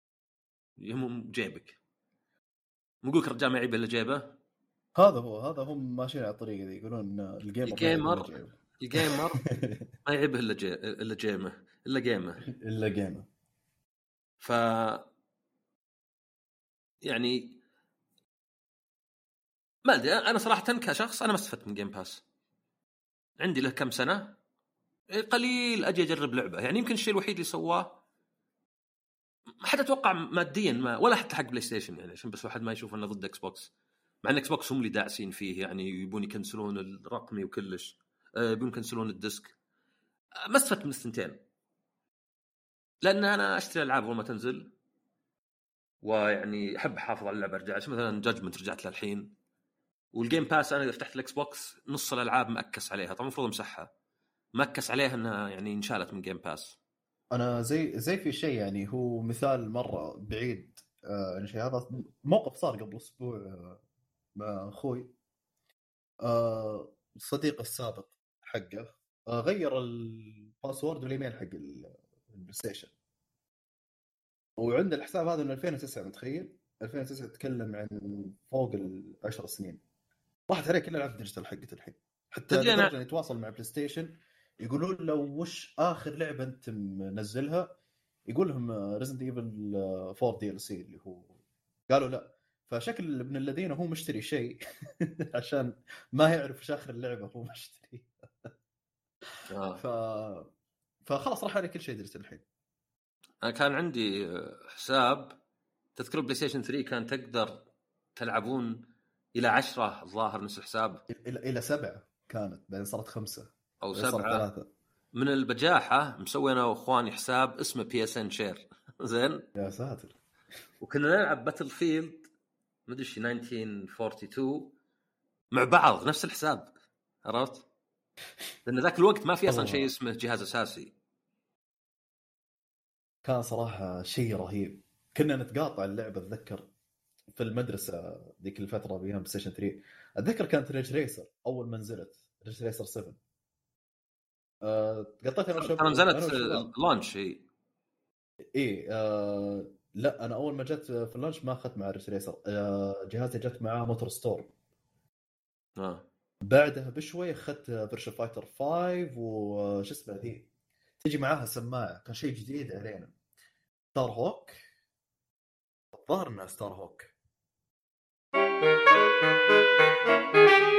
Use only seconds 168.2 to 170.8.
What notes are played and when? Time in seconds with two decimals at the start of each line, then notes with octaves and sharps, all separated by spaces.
168.34 G3 C#4 E4 G4
168.62 D#3 A#4
168.86 C#5
168.91 G#3 D#4 B4
169.21 D#3
169.49 G#3 D#4
169.78 D#3
170.06 A#3 C#4 E4
170.34 D#3 G#4
170.47 G4
170.59 G#4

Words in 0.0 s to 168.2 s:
يهمهم جيبك. مو يقولك الرجال ما يعيب إلا جيبه؟ هذا هو هذا هم ماشيين على الطريقة دي يقولون ال gamer ال gamer ال gamer ما يعيبه إلا جي... إلا جيمه. إلا جيمه. إلا جيمه. ف يعني ما أدري أنا صراحة كشخص أنا ما استفدت من Game Pass عندي له كم سنة؟ قليل أجي أجرب لعبة. يعني يمكن الشيء الوحيد اللي سواه ما حد أتوقع ماديا ما ولا حتى حق PlayStation يعني عشان بس واحد ما يشوف إنه ضد Xbox مع إن Xbox هم اللي داعسين فيه يعني يبون يكنسلون الرقمي وكلش. آه، يبون يكنسلون ال disc. آه، ما استفدت من الثنتين. لأن أنا أشتري ألعاب أول ما تنزل ويعني أحب أحافظ على اللعبة أرجع. مثلا Judgment رجعت لها الحين وال Game Pass أنا إذا فتحت ال Xbox نص الألعاب مأكس عليها. طبعا المفروض أمسحها. مكس عليها إنها يعني انشالت من Game Pass أنا زي زي في شيء يعني هو مثال مرة بعيد آه عن شيء. هذا موقف صار قبل أسبوع آه مع أخوي. آه صديق السابق حقه غير ال password والإيميل حق ال PlayStation. وعند الحساب هذا من 2009 متخيل؟ 2009 تتكلم عن فوق ال 10 سنين. راحت عليه كل العاب digital حقته الحين. حتى أنا... يتواصل مع PlayStation. يقولون لو وش آخر لعبة أنت منزلها؟ يقول لهم Resident Evil 4 DLC اللي هو قالوا لا. فشكل ابن الذين هو مشتري شيء عشان ما يعرف وش آخر اللعبة هو مشتري. آه. ف فخلاص راح عليه كل شيء درست الحين. أنا كان عندي حساب تذكر PlayStation 3 كان تقدر تلعبون إلى عشرة الظاهر نفس الحساب. إلى إلى سبعة كانت بعدين صارت خمسة. أو سبعة. من البجاحة مسوي أنا واخواني حساب اسمه PSN Share زين؟ يا ساتر. وكنا نلعب Battlefield مدري إيش 1942 مع بعض نفس الحساب. عرفت؟ لأن ذاك الوقت ما في أصلا شيء اسمه جهاز أساسي. كان صراحة شيء رهيب. كنا نتقاط اللعبه أتذكر في المدرسة ذيك الفترة PlayStation 3 أتذكر كانت Ridge Racer أول ما نزلت. Ridge Racer 7 آه، قطيت أنا وشباب نزلت launch إي. إي آه لا أنا أول ما جت في ال launch ما أخذت مع Ridge Racer آه جهازي جت معاه MotorStorm آه. بعدها بشوي أخذت Virtua Fighter 5 وش اسمه ذي تجي معاها سماعة كان شيء جديد علينا. Starhawk. الظاهر إنها Starhawk.